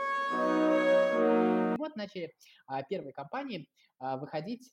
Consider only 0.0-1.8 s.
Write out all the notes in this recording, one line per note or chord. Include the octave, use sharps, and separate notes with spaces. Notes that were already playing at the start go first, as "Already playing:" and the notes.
Already playing: C#5
F#3 B3 D#4
C#5
F#3 A#3 D#4